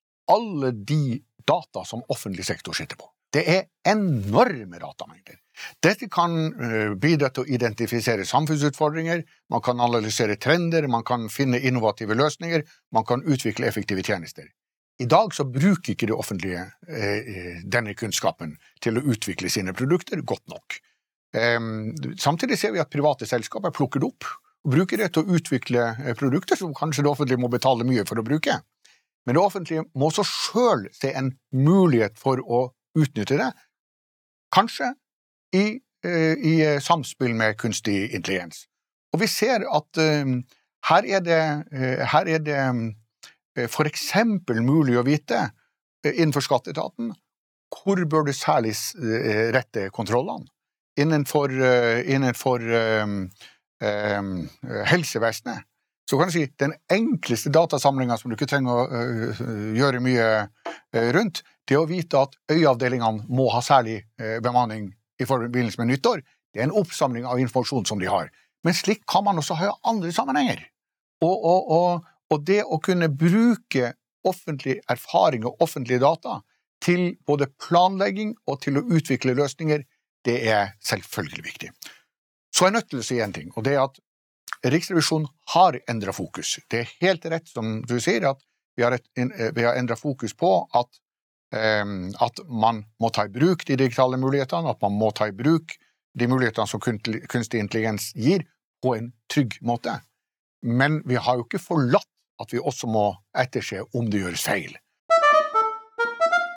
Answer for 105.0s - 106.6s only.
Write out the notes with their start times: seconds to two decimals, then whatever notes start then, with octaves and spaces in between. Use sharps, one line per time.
105.10 E5
105.22 D5
105.33 D#5
105.54 A4
105.99 A#4
106.20 E5
106.32 F5